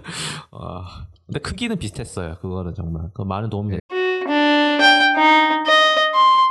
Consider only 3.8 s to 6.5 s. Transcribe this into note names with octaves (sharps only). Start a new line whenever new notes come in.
F#4
D4
G5
D#4
D#5
C6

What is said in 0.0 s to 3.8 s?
아, 근데 크기는 비슷했어요. 그거는 정말 그 많은 도움이 네.